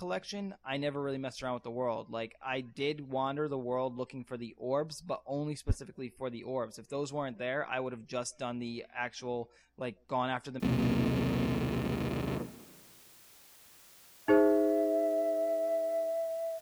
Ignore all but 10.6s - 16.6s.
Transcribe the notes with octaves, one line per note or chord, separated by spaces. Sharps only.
D#1 B1 C3 A#3
D#4 G#4 C5 E5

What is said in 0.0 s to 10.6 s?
collection, I never really messed around with the world. Like I did wander the world looking for the orbs, but only specifically for the orbs. If those weren't there, I would have just done the actual like gone after the